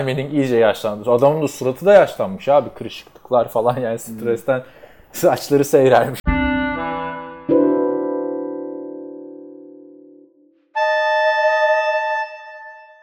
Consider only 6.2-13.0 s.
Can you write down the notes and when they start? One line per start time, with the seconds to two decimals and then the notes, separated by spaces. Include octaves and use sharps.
6.27 C4 D4
6.76 E3
7.49 D4 E4 F#4 B4 C5
10.76 D#5 A5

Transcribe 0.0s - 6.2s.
Manning iyice yaşlandı. Adamın da suratı da yaşlanmış abi. Kırışıklıklar falan yani stresten saçları seyrelmiş